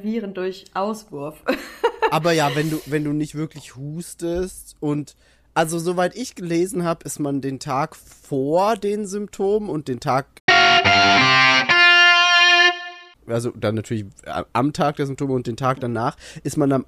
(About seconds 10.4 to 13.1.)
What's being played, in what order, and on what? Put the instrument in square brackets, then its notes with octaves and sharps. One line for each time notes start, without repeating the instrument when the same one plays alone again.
[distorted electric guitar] F#4 F5
G2 F5
C4 G4
F4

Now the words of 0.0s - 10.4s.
Viren durch Auswurf. Aber ja, wenn du, wenn du nicht wirklich hustest und also soweit ich gelesen habe, ist man den Tag vor den Symptomen und den Tag,